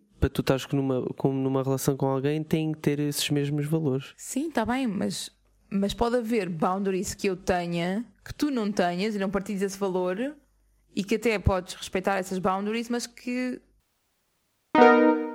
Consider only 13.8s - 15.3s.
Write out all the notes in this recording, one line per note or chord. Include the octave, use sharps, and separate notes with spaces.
B3 D#4 A#4